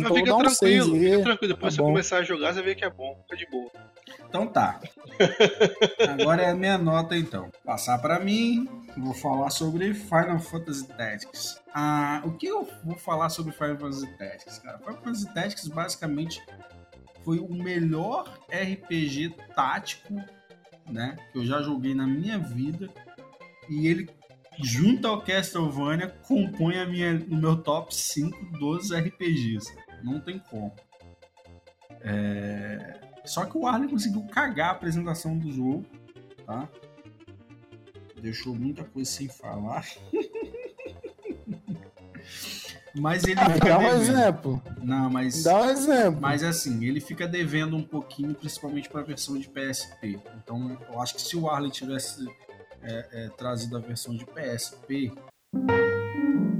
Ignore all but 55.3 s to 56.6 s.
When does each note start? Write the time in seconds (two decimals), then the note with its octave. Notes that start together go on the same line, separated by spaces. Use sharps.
55.53 G3 C4
55.69 G#2 A#4
56.14 C#4 D4
56.35 F3 G3 A3